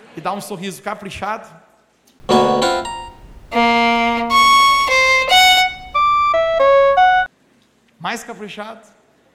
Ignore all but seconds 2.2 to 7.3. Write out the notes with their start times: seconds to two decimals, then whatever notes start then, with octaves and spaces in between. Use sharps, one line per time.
2.29 D2 B2 A#3 B3 F#4 G#5
2.62 C4 E4 F4 F5 F#5
2.85 A#5
3.53 A#3
4.31 C#6
4.89 C5
5.29 F#5
5.95 D6
6.34 E5
6.60 C#5
6.97 F#5